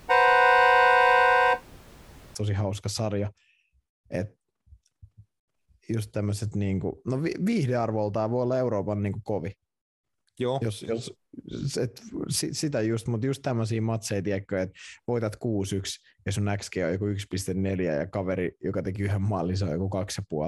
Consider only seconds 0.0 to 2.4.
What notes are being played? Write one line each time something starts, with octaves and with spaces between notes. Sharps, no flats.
B4 C5 F#5 A#5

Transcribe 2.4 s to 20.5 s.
tosi hauska sarja, että just tämmöiset, niin kuin, no viihdearvoltaan voi olla Euroopan niin kuin kovi. Joo. Jos, jos, et, sitä just, mutta just tämmöisiä matseja, tiedätkö, että voitat 6-1 ja sun XG on joku 1,4 ja kaveri, joka teki yhden maalin, se on joku